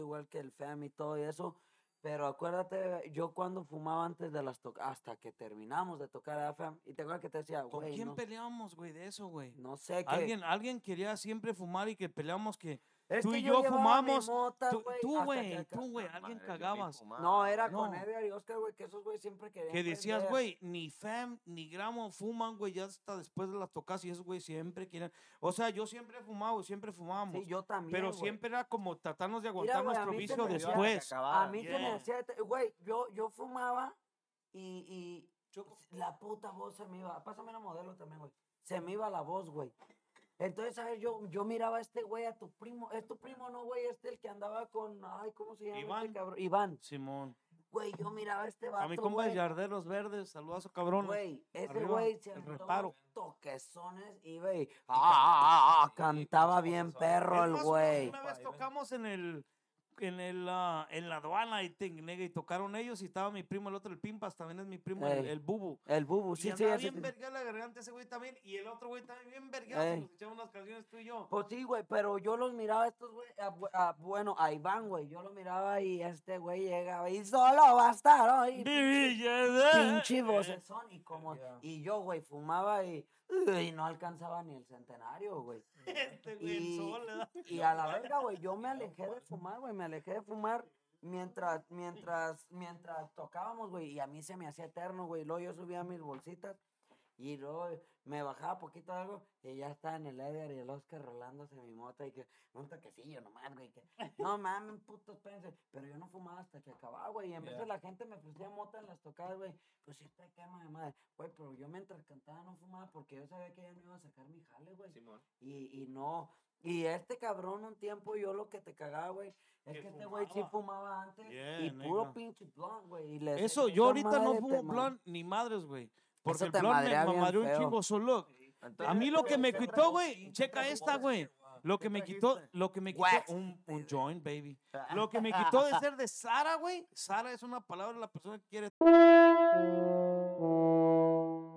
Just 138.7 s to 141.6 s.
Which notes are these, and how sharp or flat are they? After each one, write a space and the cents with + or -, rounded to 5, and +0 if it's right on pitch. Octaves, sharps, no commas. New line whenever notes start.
E4 +30
F3 +40
E3 -15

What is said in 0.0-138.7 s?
igual que el FEM y todo y eso. Pero acuérdate, yo cuando fumaba antes de las tocadas, hasta que terminamos de tocar a FEM, y te acuerdas que te decía, ¿Con güey, quién no, peleamos, güey, de eso, güey? no sé qué. Alguien, alguien quería siempre fumar y que peleamos que Es tú que y yo yo fumamos. mota, tú, güey, tú, güey, que- tú, güey, alguien madre, cagabas. No, era con No. Edgar y Oscar, güey, que esos güey siempre querían. Que decías, güey, ni fam ni gramo fuman, güey, ya hasta después de las tocas y esos, güey, siempre quieren. O sea, yo siempre he fumado, siempre fumábamos. Sí, yo también. pero güey. siempre era como tratarnos de aguantar güey, a nuestro vicio me después. A mí se me Yeah. hacía, güey, yo, yo fumaba y, y la puta voz se me iba. Pásame la modelo también, güey. Se me iba la voz, güey. Entonces, ¿sabes? Yo, yo miraba a este güey, a tu primo. Es tu primo, ¿no, güey? Este el que andaba con. Ay, ¿cómo se llama? este Iván. cabrón? Iván. Simón. Güey, yo miraba a este vato. A mi compa de. Yarderos Verdes, saludazo, cabrón. Güey, ese güey se reparo. toquezones y, güey, ah, ah, ah, ah, cantaba bien perro el güey. Una vez tocamos en el. En, el, ah, en la aduana y, ting, y tocaron ellos y estaba mi primo, el otro, el Pimpas, también es mi primo, el, el Bubu. El bubu, y sí, sí. andaba ese- bien verga la garganta ese güey también. Y el otro güey también bien verga. Nos echamos unas canciones tú y yo. Pues sí, güey, pero yo los miraba estos güey, a a- bueno, a Iván, güey, yo lo miraba y este güey llegaba y solo va a estar hoy. Pinche vocesón y como, y yo, güey, fumaba y, y no alcanzaba ni el centenario, güey. Este güey, el Y, sol, le da. y a la verga, güey, yo me alejé de fumar, güey, me alejé de fumar mientras, mientras, mientras tocábamos, güey, y a mí se me hacía eterno, güey, luego yo subía mis bolsitas y luego me bajaba poquito algo y ya estaba en el Edgar y el Oscar rolándose mi moto y que un toquecillo nomás, güey, que no mames, puto, espérense, pero yo no fumaba hasta que acababa, güey, y en vez de Yeah. la gente me ofrecía mota en las tocadas, güey, pues sí te quema de madre, güey, pero yo mientras cantaba no fumaba porque yo sabía que ya no iba a sacar mi jale, güey. Simón. Y, y no. Y este cabrón, un tiempo yo lo que te cagaba, güey, es Que que este güey sí fumaba. antes. Yeah, y puro pinche blunt, güey. Eso, yo ahorita no fumo blunt ni madres, güey. Porque el blunt me madreó un chingo. So, look, a mí lo que me quitó, güey, checa esta, güey. Lo que me quitó, lo que me quitó, un, un joint, baby. Lo que me quitó de ser de Sara, güey. Sara es una palabra de la persona que quiere